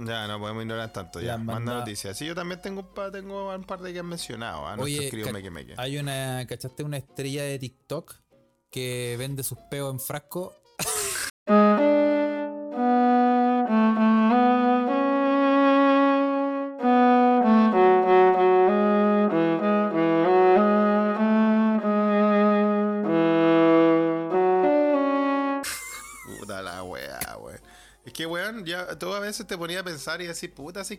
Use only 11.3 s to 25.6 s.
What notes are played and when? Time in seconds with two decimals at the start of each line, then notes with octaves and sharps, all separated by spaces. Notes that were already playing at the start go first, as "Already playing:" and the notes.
11.49 G#3
11.80 D4
12.75 B3
13.68 A3
13.99 A3
14.31 B3
14.93 C#4
16.81 B3
17.43 A3
17.75 F#3
18.06 F#3
18.37 F#3
18.68 G#3
19.31 E3
19.62 G#3
19.94 E3
20.25 F#3
20.56 G#3
21.19 A3
21.81 G#3
23.06 E3
24.32 F#3
24.63 D4
24.94 C#4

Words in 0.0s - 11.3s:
Ya, no podemos ignorar tanto. Ya, manda mandado- noticias. Sí, yo también tengo un par, tengo un par de que han mencionado. A nuestro Oye, Meque Meque. hay una, ¿cachaste? Una estrella de TikTok que vende sus peos en frasco.